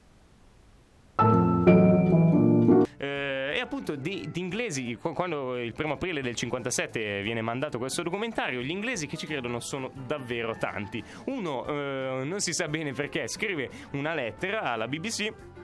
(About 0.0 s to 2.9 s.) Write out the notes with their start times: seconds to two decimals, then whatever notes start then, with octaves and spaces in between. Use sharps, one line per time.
1.19 A2 A#4 A5 E6
1.31 F2
1.66 A1 F#3 A4 D#5 D7
2.12 E3
2.32 A#2 D4
2.68 A#3 D4 E4 F#4